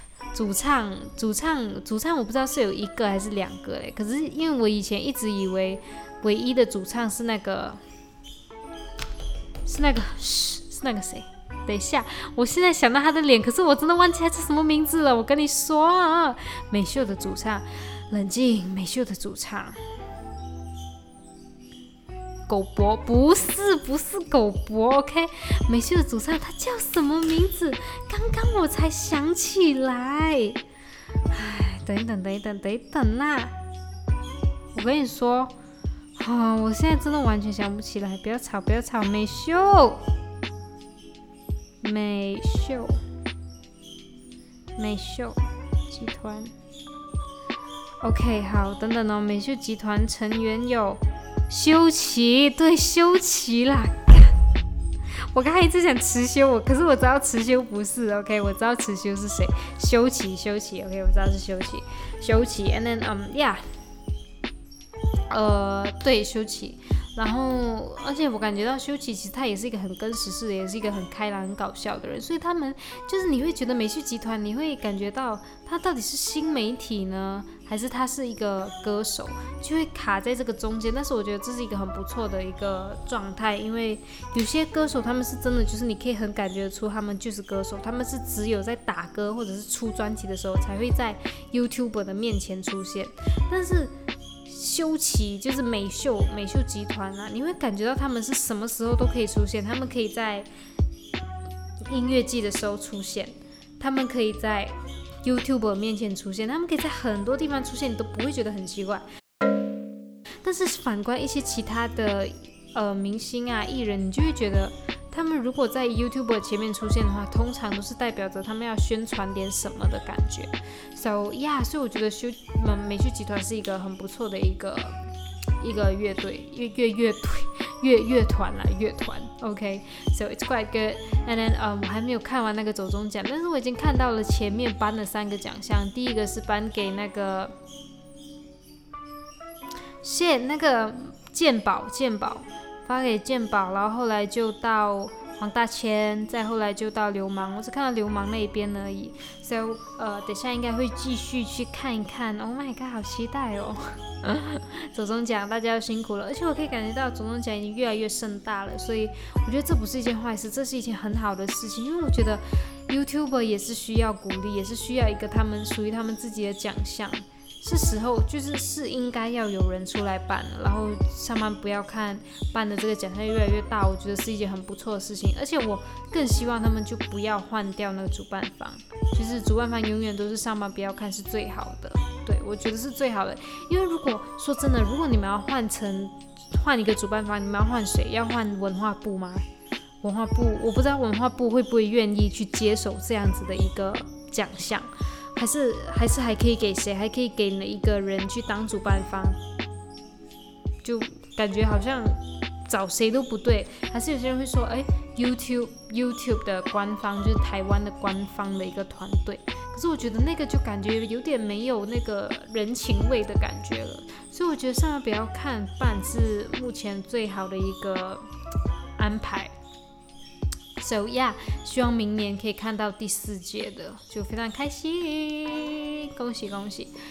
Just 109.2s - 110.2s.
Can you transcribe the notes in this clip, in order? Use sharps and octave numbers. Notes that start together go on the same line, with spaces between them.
G#3 C#4 A#4 C5 C#5 D#5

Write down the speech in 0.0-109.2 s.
主唱主唱主唱我不知道是有一个还是两个哎，可是因为我以前一直以为唯一的主唱是那个是那个是那个谁？等一下，我现在想到他的脸，可是我真的忘记他叫什么名字了。我跟你说啊，美秀的主唱。冷静，美秀的主唱，狗博不是不是狗博，OK，美秀的主唱他叫什么名字？刚刚我才想起来，哎，等一等，等一等，等一等啦！我跟你说，啊，我现在真的完全想不起来，不要吵，不要吵，美秀，美秀，美秀集团。OK，好，等等哦。美秀集团成员有修齐，对，修齐啦。我刚才一直想辞修，我可是我知道辞修不是。OK，我知道辞修是谁，修齐，修齐。OK，我知道是修齐，修齐。And then，嗯，Yeah，呃，对，修齐。然后，而且我感觉到修齐其实他也是一个很跟时事，也是一个很开朗、很搞笑的人。所以他们就是你会觉得美秀集团，你会感觉到他到底是新媒体呢，还是他是一个歌手，就会卡在这个中间。但是我觉得这是一个很不错的一个状态，因为有些歌手他们是真的，就是你可以很感觉出他们就是歌手，他们是只有在打歌或者是出专辑的时候才会在 YouTube 的面前出现，但是。修齐就是美秀美秀集团啊，你会感觉到他们是什么时候都可以出现，他们可以在音乐季的时候出现，他们可以在 YouTube 面前出现，他们可以在很多地方出现，你都不会觉得很奇怪。